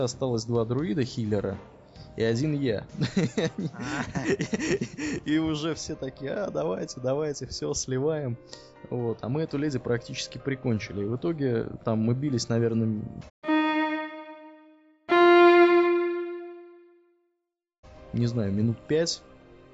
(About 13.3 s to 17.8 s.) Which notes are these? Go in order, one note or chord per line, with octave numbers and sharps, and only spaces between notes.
D#4
F4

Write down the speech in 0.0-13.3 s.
осталось два друида хиллера и один я. И уже все такие, а, давайте, давайте, все, сливаем. Вот, а мы эту леди практически прикончили. И в итоге там мы бились, наверное,